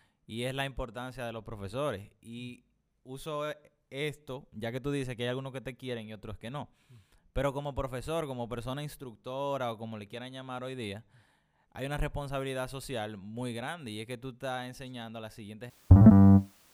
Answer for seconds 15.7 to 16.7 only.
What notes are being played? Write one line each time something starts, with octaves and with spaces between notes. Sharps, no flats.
F#2
G2
A2
A3
G2